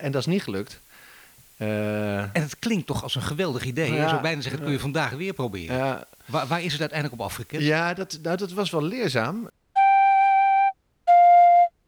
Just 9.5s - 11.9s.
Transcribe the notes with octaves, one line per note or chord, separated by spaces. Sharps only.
G5
F5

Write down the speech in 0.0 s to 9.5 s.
En dat is niet gelukt. Uh, en het klinkt toch als een geweldig idee. Ja, je zou bijna zeggen, dat kun je vandaag weer proberen. Ja, waar, waar, is het uiteindelijk op afgekend? Ja, dat, nou, dat was wel leerzaam.